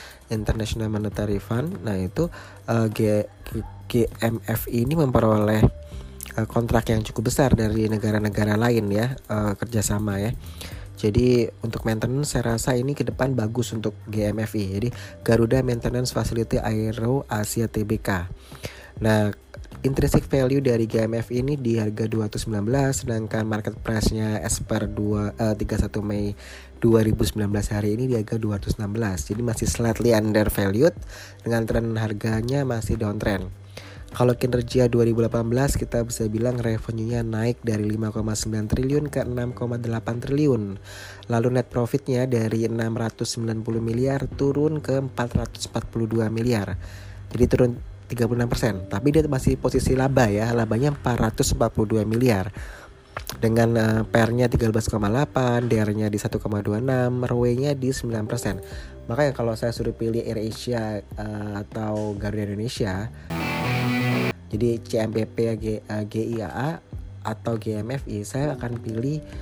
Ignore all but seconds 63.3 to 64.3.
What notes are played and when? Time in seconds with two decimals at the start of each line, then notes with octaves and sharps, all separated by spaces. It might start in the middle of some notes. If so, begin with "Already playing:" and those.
Already playing: E2
63.40 D4
63.63 B2 B3
63.88 B3
64.01 B3
64.11 F#3 A3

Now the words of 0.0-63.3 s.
International Monetary Fund. Nah itu uh, G GMF ini memperoleh uh, kontrak yang cukup besar dari negara-negara lain ya uh, kerjasama ya jadi untuk maintenance saya rasa ini ke depan bagus untuk GMFI. Jadi Garuda Maintenance Facility Aero Asia Tbk. Nah, intrinsic value dari GMF ini di harga 219 sedangkan market price-nya as per 2 uh, 31 Mei 2019 hari ini di harga 216. Jadi masih slightly undervalued dengan tren harganya masih downtrend. Kalau kinerja 2018 kita bisa bilang revenue-nya naik dari 5,9 triliun ke 6,8 triliun. Lalu net profitnya dari 690 miliar turun ke 442 miliar. Jadi turun 36%, tapi dia masih posisi laba ya, labanya 442 miliar. Dengan PR-nya 13,8, DR-nya di 1,26, ROE-nya di 9%. Makanya kalau saya suruh pilih AirAsia uh, atau Garuda Indonesia,